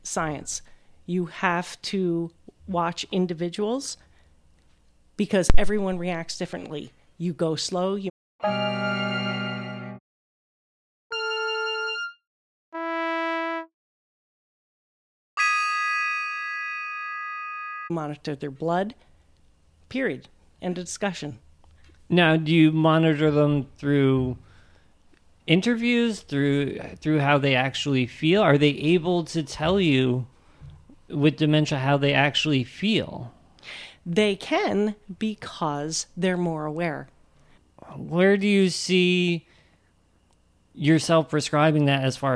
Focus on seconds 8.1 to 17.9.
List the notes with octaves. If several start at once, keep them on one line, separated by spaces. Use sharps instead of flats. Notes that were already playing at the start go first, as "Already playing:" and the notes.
B2 G3 D#5 G#5 F6
A4 F6
E4
D6 D#6 G#6 B6 D#7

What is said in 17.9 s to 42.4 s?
monitor their blood, period. End of discussion. Now, do you monitor them through interviews, through through how they actually feel? Are they able to tell you with dementia how they actually feel? They can because they're more aware. Where do you see yourself prescribing that as far